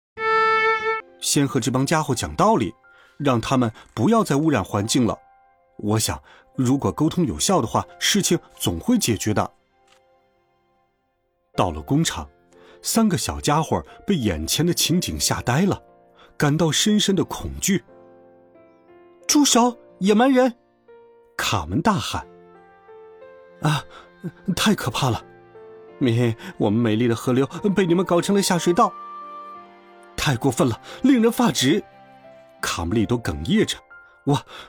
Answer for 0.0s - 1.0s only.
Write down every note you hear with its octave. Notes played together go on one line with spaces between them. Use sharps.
A4